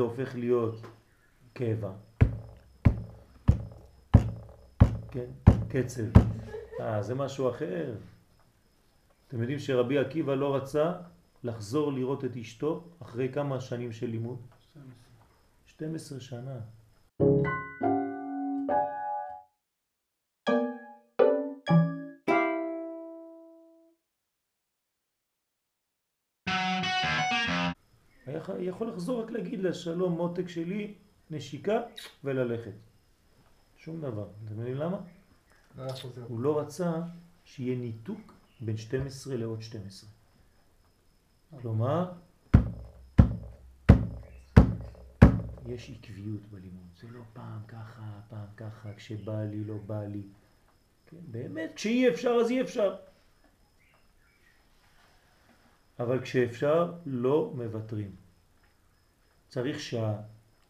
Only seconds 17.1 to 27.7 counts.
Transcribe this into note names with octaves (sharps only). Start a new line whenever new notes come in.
C#2 D#3 F3 G#4 C#5
C6 F#6 B6
C#4 F4 G4 F5 F#5
D5 F#5 G#5
A#3 B3 D5 G5 G#5
C4 C#4 G4 A4 B4 D5
E3 C#4 D5 G#6
E4 G4 F5
F#3
F#4
D#2
F#5
A#3
F2